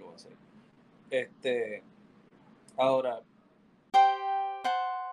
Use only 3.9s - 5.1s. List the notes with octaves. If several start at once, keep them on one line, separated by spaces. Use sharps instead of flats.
G4 C5 G5
C5 F#5 A5 C6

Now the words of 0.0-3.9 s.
lo va a hacer. Este, ahora,